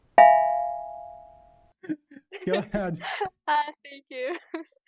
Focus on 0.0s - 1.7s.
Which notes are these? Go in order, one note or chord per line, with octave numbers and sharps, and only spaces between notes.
E5 F5 G#5 B5